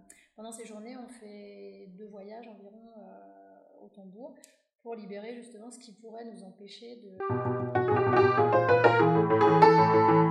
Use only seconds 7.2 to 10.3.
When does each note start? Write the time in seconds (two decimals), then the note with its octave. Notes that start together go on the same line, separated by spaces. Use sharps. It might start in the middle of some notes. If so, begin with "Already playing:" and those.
Already playing: G4
7.29 B2
7.45 B2
7.60 B2
7.75 B2 F#4
7.88 G#4
7.91 B2 G4
8.06 B2
8.13 F#4
8.16 B2 G4
8.37 A#2 G#4
8.53 A#2 C5
8.68 A#2 B4
8.84 A#2 A#4
8.99 E3 G#4
9.15 A2
9.30 A2
9.41 G#4
9.47 E3
9.62 E3 A4
9.78 A2
9.94 A2
10.08 E3